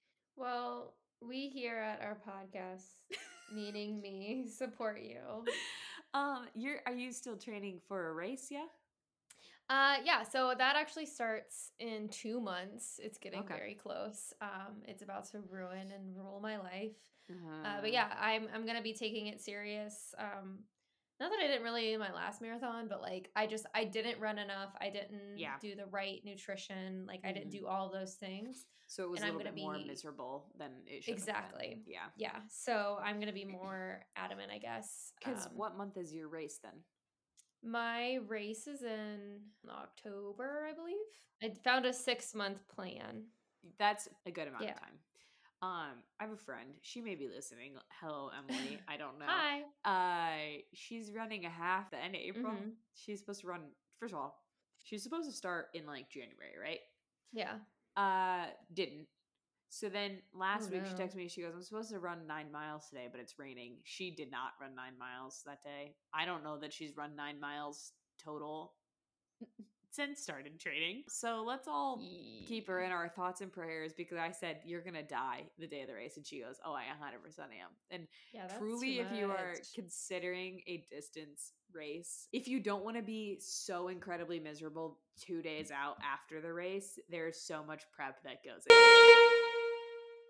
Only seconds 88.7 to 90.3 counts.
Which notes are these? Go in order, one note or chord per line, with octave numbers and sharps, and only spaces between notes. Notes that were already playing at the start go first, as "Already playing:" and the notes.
Already playing: A#4